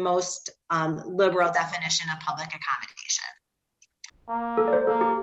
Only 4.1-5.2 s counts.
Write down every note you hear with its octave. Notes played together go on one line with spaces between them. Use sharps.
A#3
A4
D5
C5
A#3 A4
G4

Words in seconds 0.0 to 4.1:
most um, liberal definition of public accommodation.